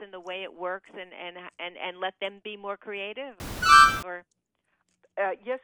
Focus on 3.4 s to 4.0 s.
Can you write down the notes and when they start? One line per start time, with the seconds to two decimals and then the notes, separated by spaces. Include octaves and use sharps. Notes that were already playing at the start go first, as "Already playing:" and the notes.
3.62 F#6
3.66 E6
3.69 D6
3.72 G6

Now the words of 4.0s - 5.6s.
Or Uh, yes